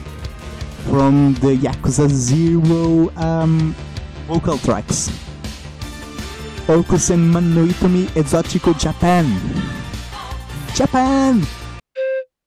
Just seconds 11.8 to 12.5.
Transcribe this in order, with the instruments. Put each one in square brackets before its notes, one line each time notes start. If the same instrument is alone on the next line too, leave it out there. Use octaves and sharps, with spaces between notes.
[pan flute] C5